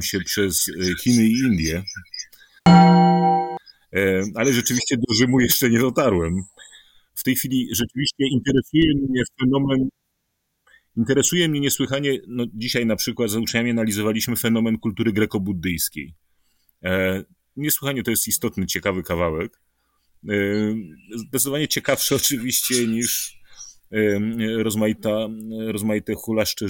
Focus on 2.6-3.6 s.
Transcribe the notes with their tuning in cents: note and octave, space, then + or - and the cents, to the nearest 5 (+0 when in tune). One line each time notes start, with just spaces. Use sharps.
F3 +0 F4 +30 G5 +0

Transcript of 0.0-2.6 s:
się przez Chiny i Indie,